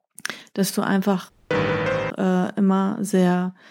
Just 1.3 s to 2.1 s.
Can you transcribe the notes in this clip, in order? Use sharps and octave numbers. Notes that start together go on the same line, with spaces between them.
A1 G2 D#3 B4
B4
C5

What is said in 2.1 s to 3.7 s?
äh, immer sehr